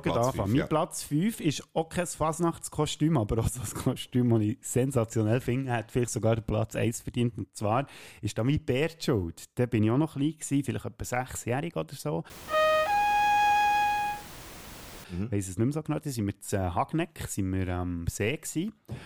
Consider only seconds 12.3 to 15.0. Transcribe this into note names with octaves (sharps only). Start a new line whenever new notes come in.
D#5
G#5